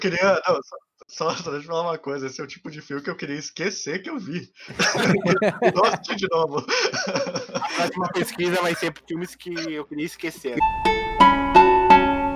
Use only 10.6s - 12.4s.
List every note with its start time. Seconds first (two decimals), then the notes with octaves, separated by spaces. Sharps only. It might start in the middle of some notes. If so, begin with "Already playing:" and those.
Already playing: A5
10.85 A4
11.20 C#4 B5
11.55 F#4 A5
11.90 C#4 A5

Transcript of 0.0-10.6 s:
queria. Não, só, só, só deixa eu falar uma coisa, esse é o tipo de filme que eu queria esquecer que eu vi. assistir de novo. A próxima pesquisa vai ser filmes que eu queria esquecer. Que